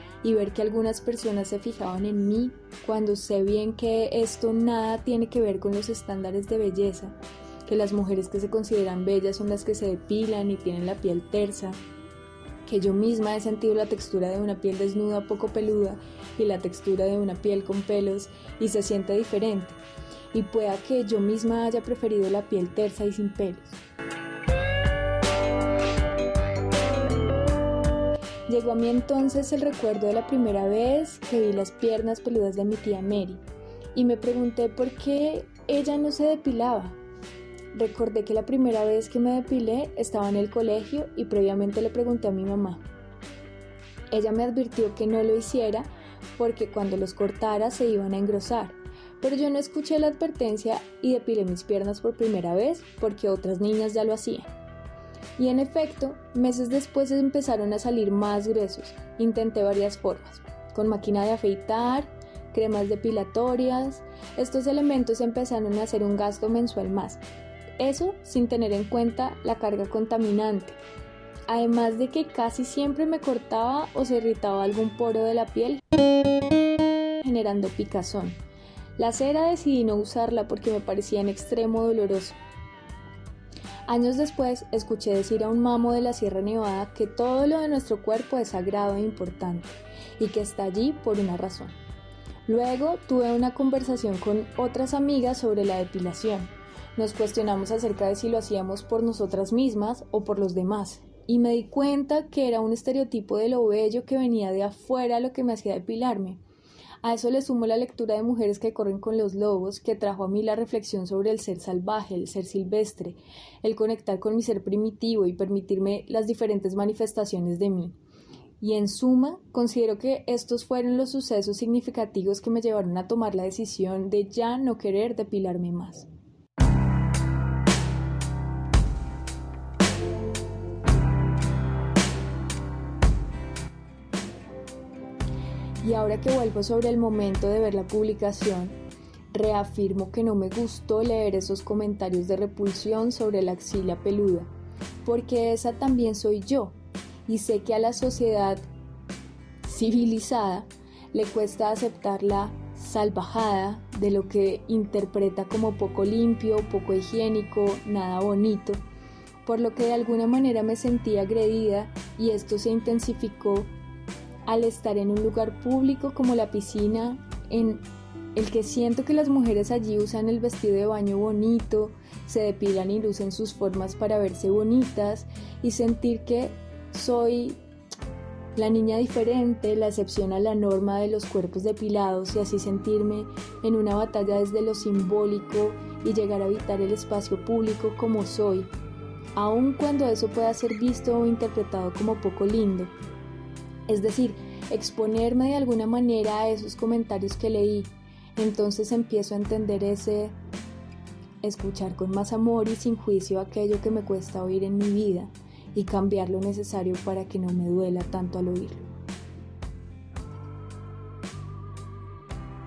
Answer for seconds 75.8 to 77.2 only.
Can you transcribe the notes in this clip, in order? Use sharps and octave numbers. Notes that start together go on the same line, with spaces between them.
D#4
C#4
C#4
C#4
D#4
D#4